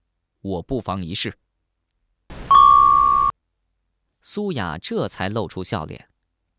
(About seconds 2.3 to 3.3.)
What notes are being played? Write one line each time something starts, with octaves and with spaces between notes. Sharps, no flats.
C#6 D6